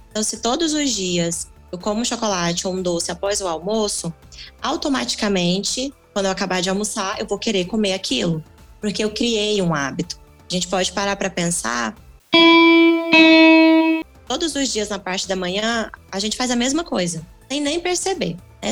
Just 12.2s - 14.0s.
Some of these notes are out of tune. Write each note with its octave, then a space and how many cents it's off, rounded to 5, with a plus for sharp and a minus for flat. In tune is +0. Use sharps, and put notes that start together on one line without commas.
E4 +15
E4 -40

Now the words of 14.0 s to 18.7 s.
todos os dias na parte da manhã, a gente faz a mesma coisa, sem nem perceber. Né?